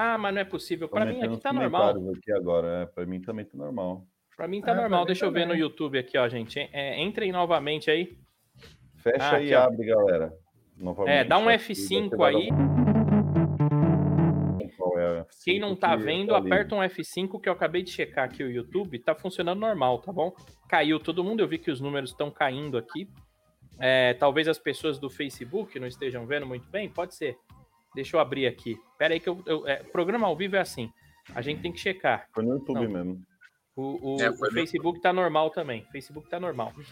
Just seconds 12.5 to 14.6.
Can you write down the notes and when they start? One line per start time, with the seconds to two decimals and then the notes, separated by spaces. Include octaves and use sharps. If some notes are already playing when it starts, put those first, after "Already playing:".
Already playing: F#2 D3
12.59 C#4
12.77 B3
12.87 G#3
12.95 A3
13.08 F#3
13.11 G#3
13.35 E3
13.60 D3
13.71 D3
13.82 F#2 D3 E3
14.18 E3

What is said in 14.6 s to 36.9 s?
é o F5 Quem não tá que vendo, ali. aperta um F5 que eu acabei de checar aqui o YouTube, tá funcionando normal, tá bom? Caiu todo mundo, eu vi que os números estão caindo aqui. É, talvez as pessoas do Facebook não estejam vendo muito bem, pode ser. Deixa eu abrir aqui. Pera aí que eu, eu- é, programa ao vivo é assim. A gente tem que checar. Foi no YouTube Não. mesmo. O, o- É, o Facebook tá normal também. Facebook tá normal.